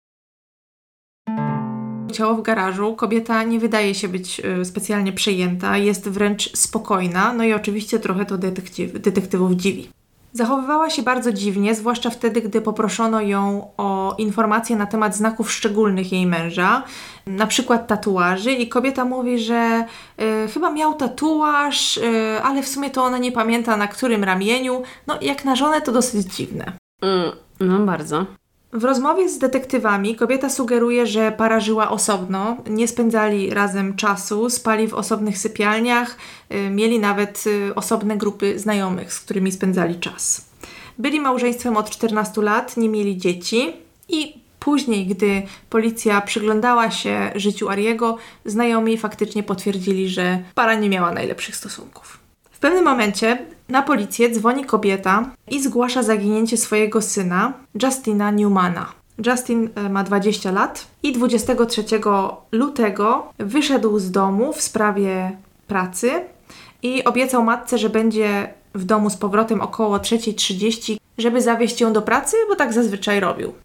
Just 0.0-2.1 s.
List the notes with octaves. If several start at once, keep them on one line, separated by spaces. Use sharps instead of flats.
A3
D3
C3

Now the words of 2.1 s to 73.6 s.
ciało w garażu, kobieta nie wydaje się być y, specjalnie przejęta, jest wręcz spokojna, no i oczywiście trochę to detektyw, detektywów dziwi. Zachowywała się bardzo dziwnie, zwłaszcza wtedy, gdy poproszono ją o informacje na temat znaków szczególnych jej męża, na przykład tatuaży, i kobieta mówi, że y, chyba miał tatuaż, y, ale w sumie to ona nie pamięta na którym ramieniu. No, jak na żonę to dosyć dziwne. Mm, no, bardzo. W rozmowie z detektywami kobieta sugeruje, że para żyła osobno, nie spędzali razem czasu, spali w osobnych sypialniach, y, mieli nawet y, osobne grupy znajomych, z którymi spędzali czas. Byli małżeństwem od 14 lat, nie mieli dzieci i później, gdy policja przyglądała się życiu Ariego, znajomi faktycznie potwierdzili, że para nie miała najlepszych stosunków. W pewnym momencie na policję dzwoni kobieta i zgłasza zaginięcie swojego syna, Justina Newmana. Justin e, ma 20 lat i 23 lutego wyszedł z domu w sprawie pracy i obiecał matce, że będzie w domu z powrotem około 3.30, żeby zawieźć ją do pracy, bo tak zazwyczaj robił.